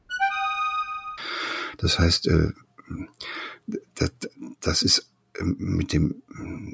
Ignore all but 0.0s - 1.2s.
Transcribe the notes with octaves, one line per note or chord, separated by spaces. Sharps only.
F#6
G5
D#6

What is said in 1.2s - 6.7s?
Das heißt, äh, das, ist äh, mit dem,